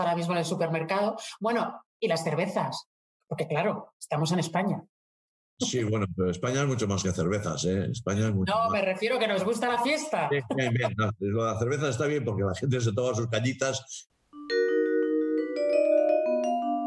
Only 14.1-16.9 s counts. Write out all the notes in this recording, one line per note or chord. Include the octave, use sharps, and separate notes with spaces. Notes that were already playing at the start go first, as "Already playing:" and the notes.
D4
F#4 A#4
D#4
F#4
D#4
F#4
D4 B4
F4 D5
D5
D#4 D#5
D#5
F#4
F5
F4 D#5
B3
B3 F5
D4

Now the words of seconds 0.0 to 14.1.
ahora mismo en el supermercado. Bueno, y las cervezas, porque claro, estamos en España. Sí, bueno, pero España es mucho más que cervezas, ¿eh? España es mucho No, me refiero que nos gusta la fiesta. Bien, bien, la cerveza está bien porque la gente se toma sus cañitas